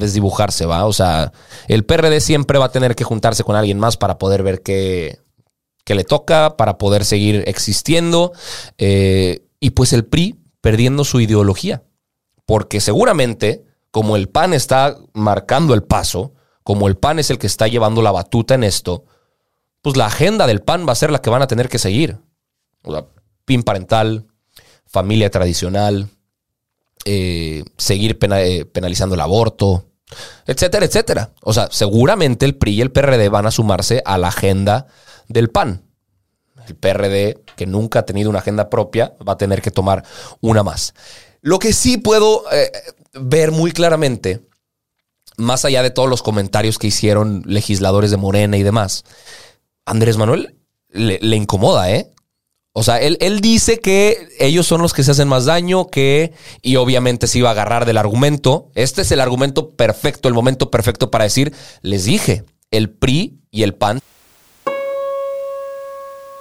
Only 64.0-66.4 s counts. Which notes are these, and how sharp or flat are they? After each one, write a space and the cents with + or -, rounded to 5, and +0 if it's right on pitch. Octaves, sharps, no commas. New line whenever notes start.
C#5 -10